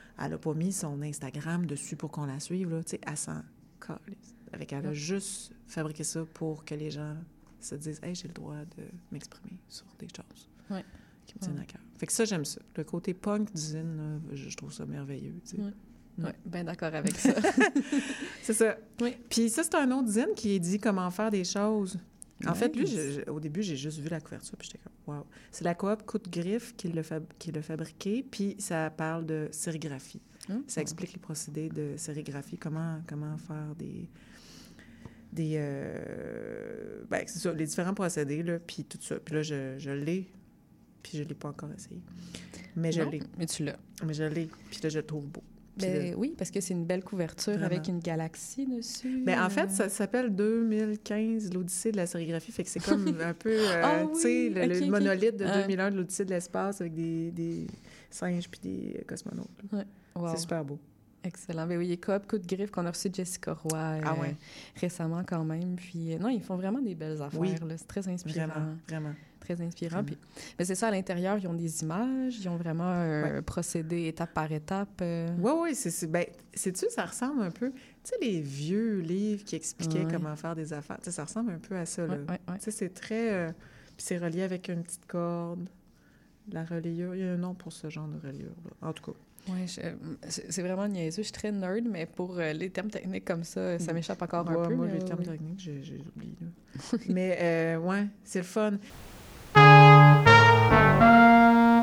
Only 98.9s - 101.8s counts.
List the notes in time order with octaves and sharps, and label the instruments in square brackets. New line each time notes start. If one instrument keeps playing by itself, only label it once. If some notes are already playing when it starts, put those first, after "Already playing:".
[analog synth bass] D3 [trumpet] G#4
[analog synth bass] A2 [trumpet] A#4
[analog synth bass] G1 [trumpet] A3
[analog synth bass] A#3 [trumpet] F5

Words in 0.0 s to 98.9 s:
elle a pas mis son Instagram dessus pour qu'on la suive, là, tu sais, elle s'en. Avec elle a juste fabriqué ça pour que les gens se disent «Hey, j'ai le droit de m'exprimer sur des choses qui me tiennent à cœur.» Fait que ça, j'aime ça. Le côté punk d'usine, je, je trouve ça merveilleux, tu sais. Ouais, bien d'accord avec ça. C'est ça. Oui. Puis ça, c'est un autre zine qui dit comment faire des choses. En fait, lui, je- je- au début, j'ai juste vu la couverture, puis j'étais comme, wow. C'est la coop Coup de Griffe qui l'a fab- qui fabriqué, puis ça parle de sérigraphie. Hum. Ça explique les procédés de sérigraphie, comment, comment faire des. des euh, ben, c'est ça, les différents procédés, là, puis tout ça. Puis là, je, je l'ai, puis je l'ai pas encore essayé. Mais je l'ai. Mais tu l'as. Mais je l'ai, puis là, je le trouve beau. Ben, là- oui, parce que c'est une belle couverture Vraiment. avec une galaxie dessus. Ben, en euh. fait, ça s'appelle 2015, l'Odyssée de la sérigraphie. Fait que c'est comme un peu, euh, Ah tu sais, oui, le, monolithe de Ah. 2001 de l'Odyssée de l'espace avec des, des singes puis des cosmonautes. là. Ouais. Wow. C'est super beau. Excellent. Ben oui, Coop Coup de Griffe qu'on a reçu de Jessica Roy euh, Ah ouais. récemment quand même. Puis euh, non, ils font vraiment des belles affaires. Oui. C'est très inspirant. Vraiment, vraiment. Très inspirant. Vraiment. Puis, mais c'est ça, à l'intérieur, ils ont des images, ils ont vraiment un procédé étape par étape. euh. Oui, oui, c'est... Ben, sais-tu, ça ressemble un peu... Tu sais, les vieux livres qui expliquaient Ouais. comment faire des affaires, tu sais, ça ressemble un peu à ça, là. Tu sais, c'est très... euh, Puis c'est relié avec une petite corde. La reliure, il y a un nom pour ce genre de reliure, là. En tout cas. Ouais, je- c'est vraiment niaiseux. Je suis très nerd, mais pour euh, les termes techniques comme ça, ça m'échappe encore un peu. Moi, les euh, termes oui. techniques, j'ai oublié. Mais euh, ouais, c'est le fun.